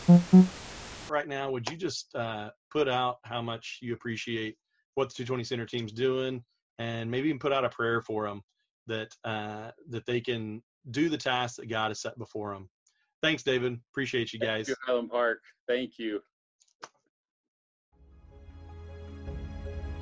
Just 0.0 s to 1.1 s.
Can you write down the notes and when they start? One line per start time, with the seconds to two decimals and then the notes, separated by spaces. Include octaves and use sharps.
0.08 F3
0.33 F#3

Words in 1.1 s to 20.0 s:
right now, would you just uh, put out how much you appreciate what the 220 Center team's doing, and maybe even put out a prayer for them that uh, that they can do the task that God has set before them. Thanks, David. Appreciate you guys. Thank you, Highland Park. Thank you.